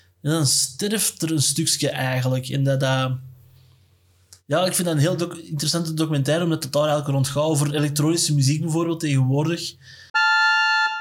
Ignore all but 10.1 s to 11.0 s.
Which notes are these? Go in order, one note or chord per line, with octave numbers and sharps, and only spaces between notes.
A5 F6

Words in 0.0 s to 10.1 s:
dan sterft er een stukje eigenlijk. En dat, dat- ja, ik vind dat een heel doc- interessante documentaire, omdat het daar eigenlijk rond gaat over elektronische muziek bijvoorbeeld tegenwoordig,